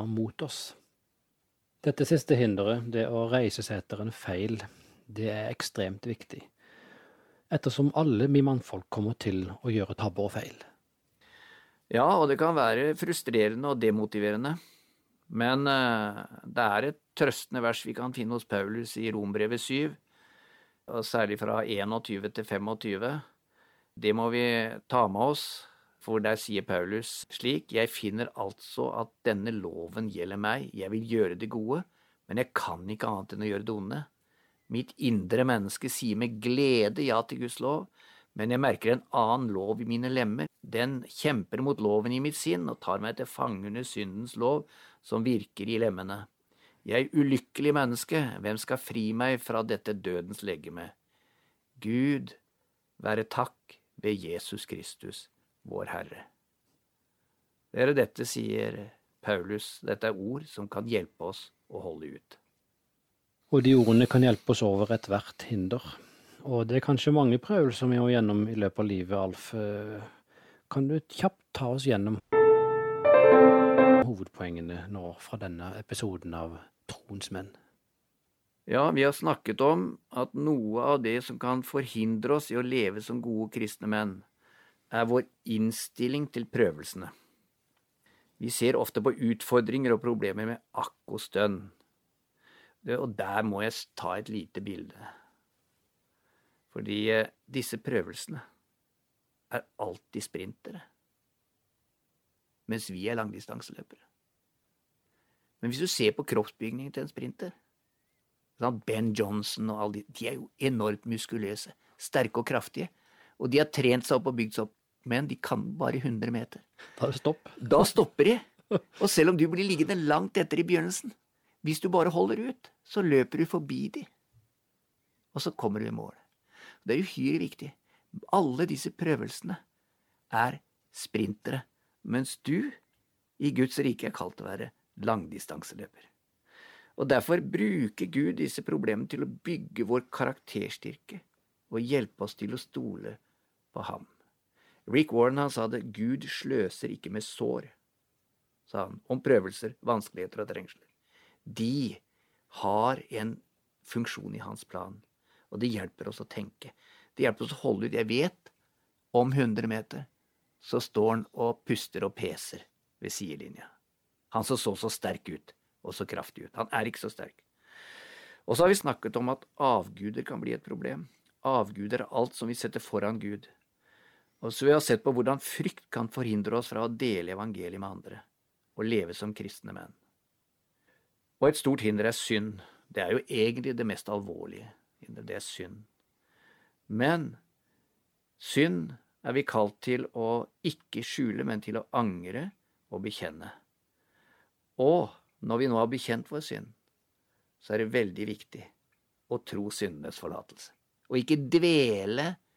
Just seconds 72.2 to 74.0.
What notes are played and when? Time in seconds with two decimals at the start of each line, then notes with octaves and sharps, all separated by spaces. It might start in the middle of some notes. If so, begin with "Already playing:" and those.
72.33 A4
73.05 D5
73.14 C5
73.24 A4
73.32 C4 C5
73.78 C4 C5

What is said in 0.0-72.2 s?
mot oss? Dette siste hinderet, det å reise seg etter en feil, det er ekstremt viktig. Ettersom alle vi mannfolk kommer til å gjøre tabber og feil. Ja, og det kan være frustrerende og demotiverende. Men uh, det er et trøstende vers vi kan finne hos Paulus i Rombrevet 7, og særlig fra 21 til 25. Det må vi ta med oss, for der sier Paulus slik, jeg finner altså at denne loven gjelder meg, jeg vil gjøre det gode, men jeg kan ikke annet enn å gjøre det onde. Mitt indre menneske sier med glede ja til Guds lov, men jeg merker en annen lov i mine lemmer. Den kjemper mot loven i mitt sinn og tar meg til fange under syndens lov, som virker i lemmene. Jeg ulykkelig menneske, hvem skal fri meg fra dette dødens legeme? Gud være takk ved Jesus Kristus, vår Herre. Dere, dette sier Paulus, dette er ord som kan hjelpe oss å holde ut. Og de ordene kan hjelpe oss over ethvert hinder. Og det er kanskje mange prøvelser vi må gjennom i løpet av livet, Alf. Eh, kan du kjapt ta oss gjennom